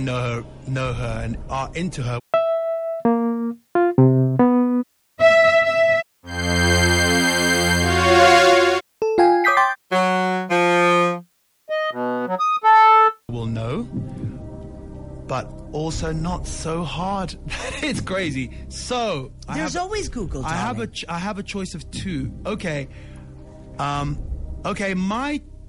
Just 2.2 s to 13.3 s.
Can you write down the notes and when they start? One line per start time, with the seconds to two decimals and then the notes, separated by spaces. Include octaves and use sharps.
2.34 E5
3.05 A#3
3.75 F4
3.98 C3
4.39 B3
5.21 E5
5.64 E5
6.23 F2 G6 C7
7.79 F4 F#4 C#5 F5
9.02 A4
9.18 F4 F5 G5 G#5
9.44 C#5 D6 D#6 G6 B6 C7
9.57 G5 C6 D6 G6 A6
9.92 F#3
10.50 F3
11.70 D#5
11.91 B2
12.27 F#3
12.39 D#6
12.64 A4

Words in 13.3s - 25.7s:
will know, but also not so hard. it's crazy. So I There's have- always Google, I have a ch- I have a choice of two. Okay, um, okay. My